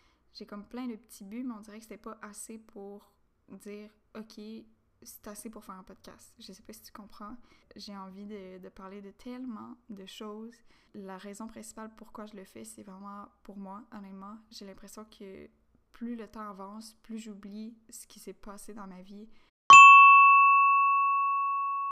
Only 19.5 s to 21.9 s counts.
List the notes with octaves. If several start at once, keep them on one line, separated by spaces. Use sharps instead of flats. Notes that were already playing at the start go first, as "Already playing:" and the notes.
C#6 E7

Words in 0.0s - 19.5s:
J'ai comme plein de petits buts, mais on dirait que c'était pas assez pour dire OK, c'est assez pour faire un podcast. Je sais pas si tu comprends. J'ai envie de, de, parler de tellement de choses. La raison principale pourquoi je le fais, c'est vraiment pour moi, honnêtement. J'ai l'impression que plus le temps avance, plus j'oublie ce qui s'est passé dans ma vie,